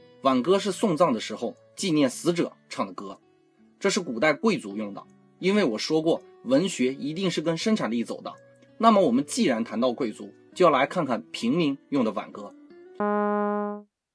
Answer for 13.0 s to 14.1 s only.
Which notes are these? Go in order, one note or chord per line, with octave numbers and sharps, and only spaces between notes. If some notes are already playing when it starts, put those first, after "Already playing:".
Already playing: G#3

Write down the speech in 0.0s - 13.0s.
挽歌是送葬的时候纪念死者唱的歌，这是古代贵族用的。因为我说过，文学一定是跟生产力走的。那么我们既然谈到贵族，就要来看看平民用的挽歌。